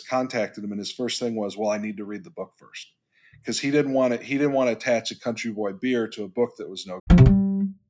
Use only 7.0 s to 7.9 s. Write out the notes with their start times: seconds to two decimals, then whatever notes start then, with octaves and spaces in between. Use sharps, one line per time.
7.10 F3
7.18 C3
7.26 G3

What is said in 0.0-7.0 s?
Contacted him, and his first thing was, "Well, I need to read the book first. because he didn't want to. He didn't want to attach a Country Boy beer to a book that was no